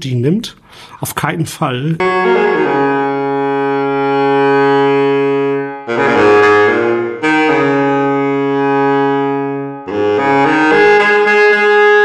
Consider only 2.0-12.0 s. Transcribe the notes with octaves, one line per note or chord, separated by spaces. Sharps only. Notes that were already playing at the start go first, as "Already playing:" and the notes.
Already playing: F#3
A#3
G#3
F#3
D#3
C#3
A#2
C#3
A#2
G#2
G#2
A#2
D#3
C#3
F#2
G#2
C#3
D#3
G#3
G#3
G#3
G#3